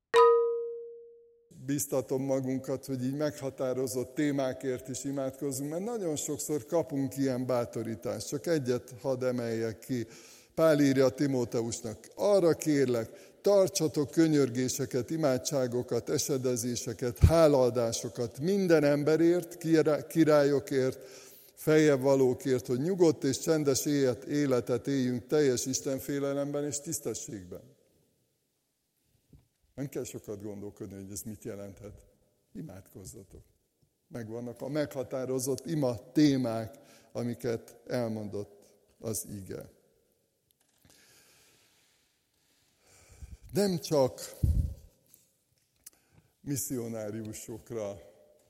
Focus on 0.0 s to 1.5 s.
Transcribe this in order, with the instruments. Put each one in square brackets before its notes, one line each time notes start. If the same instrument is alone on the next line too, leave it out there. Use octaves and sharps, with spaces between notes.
[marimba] A#4 B5 D#6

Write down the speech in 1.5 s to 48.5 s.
biztatom magunkat, hogy így meghatározott témákért is imádkozzunk, mert nagyon sokszor kapunk ilyen bátorítást. Csak egyet hadd emeljek ki. Pál írja Timóteusnak, arra kérlek, tartsatok könyörgéseket, imádságokat, esedezéseket, hálaadásokat minden emberért, királyokért, feljebb valókért, hogy nyugodt és csendes élet, életet éljünk teljes Istenfélelemben és tisztességben. Nem kell sokat gondolkodni, hogy ez mit jelenthet. Imádkozzatok. Megvannak a meghatározott ima témák, amiket elmondott az ige. Nem csak misszionáriusokra